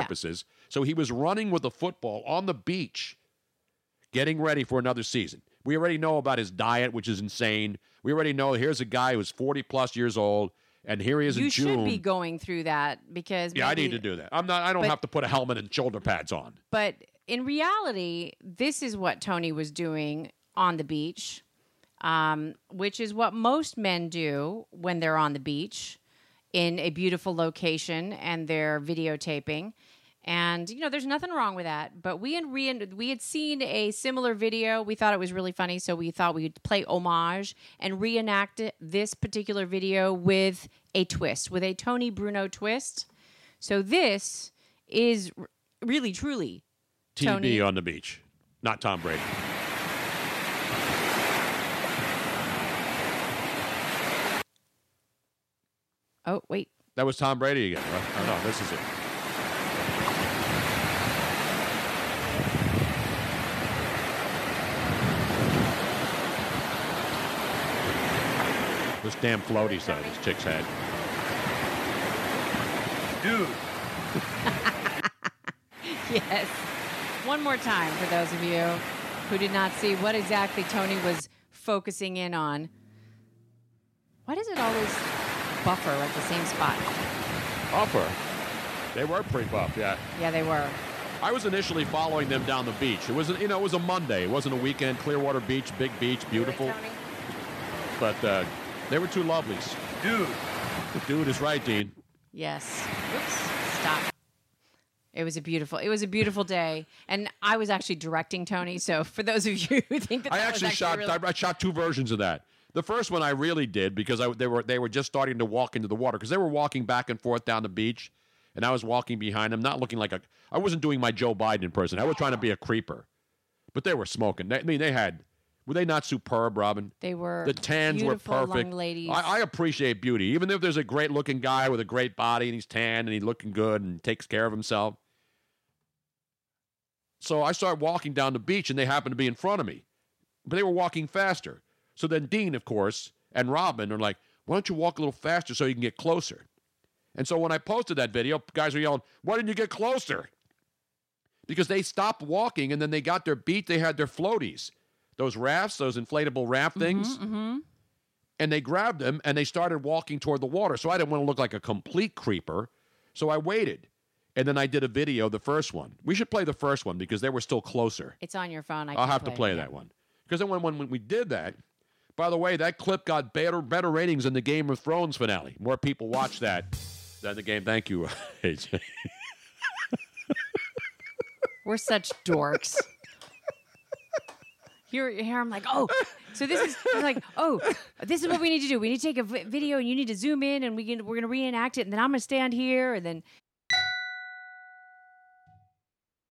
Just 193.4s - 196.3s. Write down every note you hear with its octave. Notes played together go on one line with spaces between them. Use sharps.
F#5 B6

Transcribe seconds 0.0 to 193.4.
purposes. So he was running with a football on the beach, getting ready for another season. We already know about his diet, which is insane. We already know here's a guy who's 40 plus years old, and here he is You in June. should be going through that because yeah, I need to do that. I'm not. I don't but- have to put a helmet and shoulder pads on. But in reality, this is what Tony was doing on the beach, um, which is what most men do when they're on the beach in a beautiful location and they're videotaping. And you know, there's nothing wrong with that. But we had re- we had seen a similar video. We thought it was really funny, so we thought we'd play homage and reenact this particular video with a twist, with a Tony Bruno twist. So this is r- really truly TB Tony. on the beach, not Tom Brady. Oh wait, That was Tom Brady again. Right? Oh, no, this is it. This damn floaty though, this chick's head. Dude. yes. One more time for those of you who did not see what exactly Tony was focusing in on. Why does it always buffer at the same spot? Buffer. They were pretty buff, yeah. Yeah, they were. I was initially following them down the beach. It was, you know, it was a Monday. It wasn't a weekend. Clearwater Beach, big beach, beautiful. But uh, they were two lovelies. Dude. Dude is right, Dean. Yes. Oops. Stop. It was a beautiful. It was a beautiful day, and I was actually directing Tony. So for those of you who think that I that was actually shot. really- I, I shot two versions of that. The first one I really did because I, they were they were just starting to walk into the water because they were walking back and forth down the beach, and I was walking behind them, not looking like a. I wasn't doing my Joe Biden impression. I was trying to be a creeper, but they were smoking. They, I mean, they had. Were they not superb, Robin? They were The tans were perfect. ladies. I, I appreciate beauty, even if there's a great looking guy with a great body and he's tan and he's looking good and takes care of himself. So I start walking down the beach and they happen to be in front of me, but they were walking faster. So then Dean, of course, and Robin are like, "Why don't you walk a little faster so you can get closer?" And so when I posted that video, guys were yelling, "Why didn't you get closer?" Because they stopped walking and then they got their beat. They had their floaties, those rafts, those inflatable raft things Mm-hmm. and they grabbed them and they started walking toward the water. So I didn't want to look like a complete creeper. So I waited. And then I did a video, the first one. We should play the first one because they were still closer. It's on your phone. I I'll can have to play it. that one. Because then when, when, when we did that, by the way, that clip got better better ratings than the Game of Thrones finale. More people watched that than the game. Thank you, AJ. We're such dorks. Here, here, I'm like, oh, so this is I'm like, oh, this is what we need to do. We need to take a video, and you need to zoom in, and we can, we're gonna reenact it, and then I'm gonna stand here, and then,